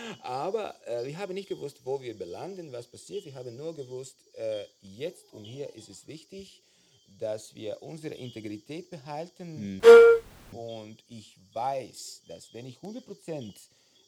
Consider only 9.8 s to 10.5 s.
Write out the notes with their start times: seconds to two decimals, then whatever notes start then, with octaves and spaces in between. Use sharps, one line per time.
9.85 A#4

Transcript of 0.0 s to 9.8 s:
Aber äh, wir haben nicht gewusst, wo wir belanden, was passiert. Wir haben nur gewusst, äh, jetzt und hier ist es wichtig, dass wir unsere Integrität behalten.